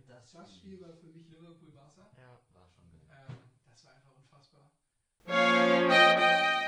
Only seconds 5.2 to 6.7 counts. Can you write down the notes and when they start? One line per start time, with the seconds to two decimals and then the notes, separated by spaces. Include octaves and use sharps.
5.30 F3 A#3 C#4 C#5 F5
5.89 D#5 G5
6.19 D#5 G5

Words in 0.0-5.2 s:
Das Das Spiel war für mich Liverpool-Barca. Ja. war schon geil. Ähm, das war einfach unfassbar.